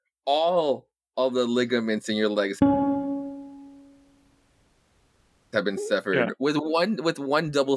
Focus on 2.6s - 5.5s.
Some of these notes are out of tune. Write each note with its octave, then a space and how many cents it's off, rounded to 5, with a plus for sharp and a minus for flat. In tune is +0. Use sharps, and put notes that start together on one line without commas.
C#4 +10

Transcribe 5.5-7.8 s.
have been severed Yeah. with one with one double